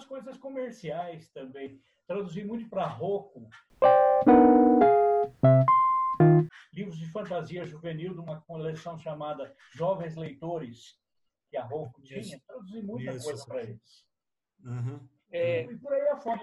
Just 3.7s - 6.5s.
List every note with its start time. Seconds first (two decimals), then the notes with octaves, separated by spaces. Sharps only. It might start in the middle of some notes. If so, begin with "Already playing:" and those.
3.82 C5 D5 G5
4.27 B3 D4 D#4 A#4 B4 F#5
4.81 G#4 F5
5.43 C3 E5
5.68 C6
6.20 D#3 F4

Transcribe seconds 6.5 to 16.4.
livros de fantasia juvenil de uma coleção chamada Jovens Leitores, que a Rocco tinha. Traduzi muita Isso, coisa para eles. Uhum. É, e por aí afora,